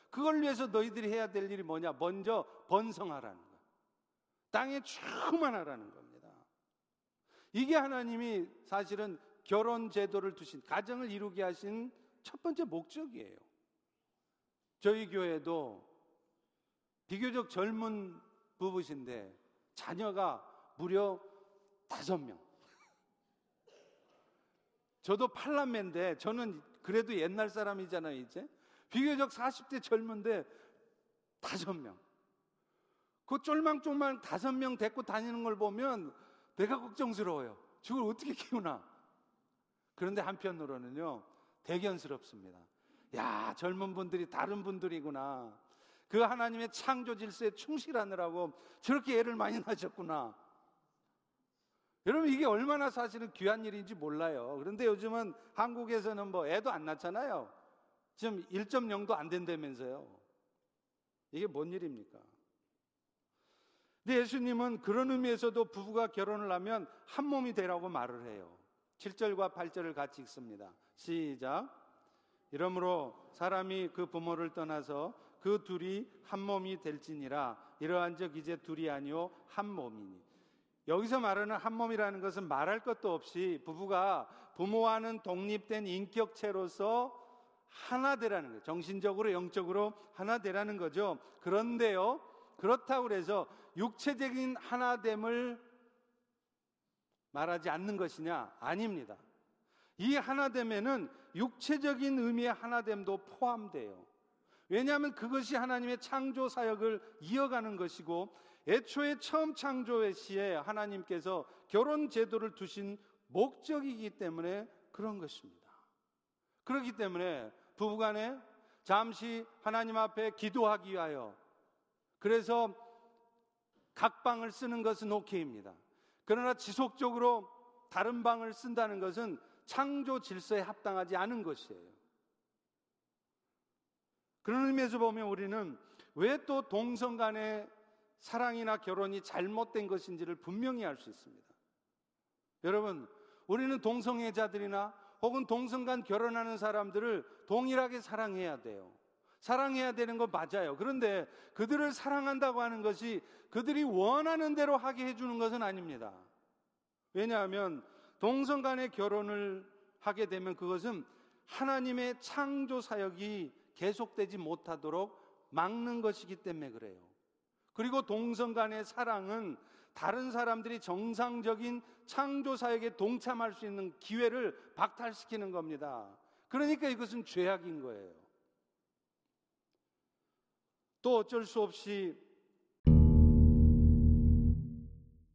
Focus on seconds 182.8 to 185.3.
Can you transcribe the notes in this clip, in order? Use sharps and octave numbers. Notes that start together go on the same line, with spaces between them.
E1 D#2